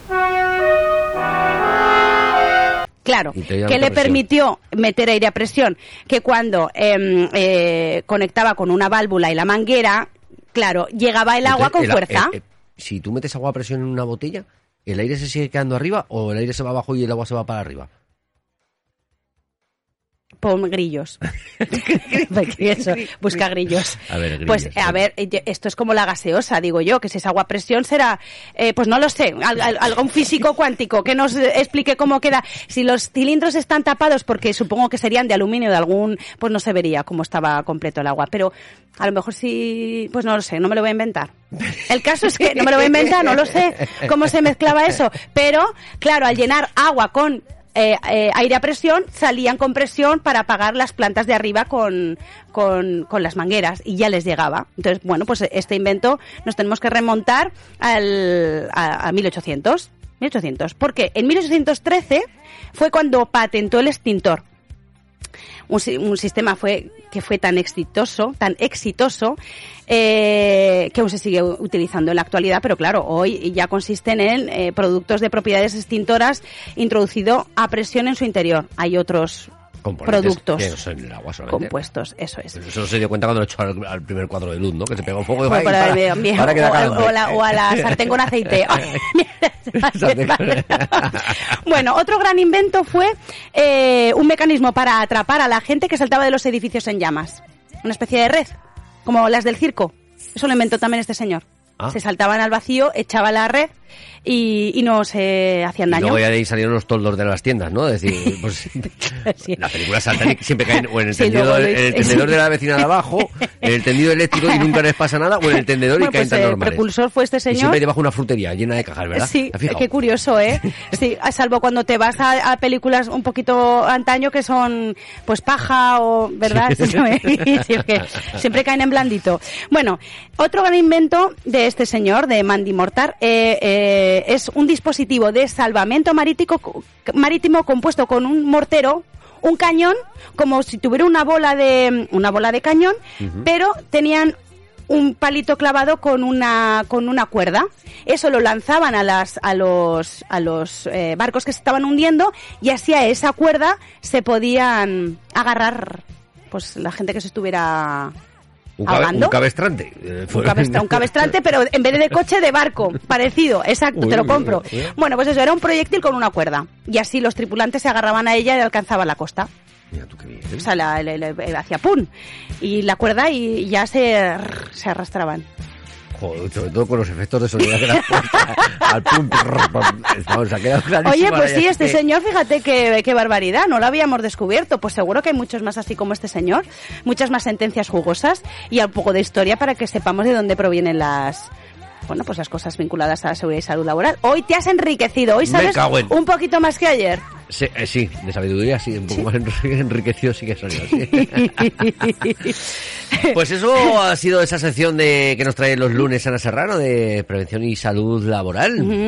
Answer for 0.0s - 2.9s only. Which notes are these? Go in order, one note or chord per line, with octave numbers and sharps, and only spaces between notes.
F#4
D#5
E3 G3 B3 D4 F#4
A3 C4 F4 F#4 G#4
F4 C5 D#5 F5 F#5